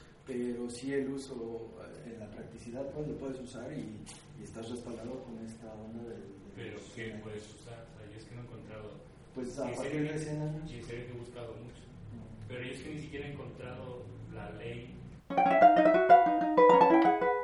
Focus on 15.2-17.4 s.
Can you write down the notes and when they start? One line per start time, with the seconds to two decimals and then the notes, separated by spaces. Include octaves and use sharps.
15.30 C#4
15.37 G5
15.46 C#4 E5
15.61 D#4 F5
15.76 D#4 D#5
15.85 E5
15.94 F#4
16.09 B4 F5
16.26 D#4
16.41 D#4
16.57 B4
16.69 C#4 A#5
16.81 A5
16.90 E4 G5
17.05 G#4 F#5
17.21 B4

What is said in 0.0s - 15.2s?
pero sí el uso eh, en la practicidad, pues lo puedes usar y, estás respaldado con esta onda del... pero ¿qué puedes usar? O sea, yo es que no he encontrado pues a partir de 100 años. Sí, sé que he buscado mucho. Pero yo es que ni siquiera he encontrado la ley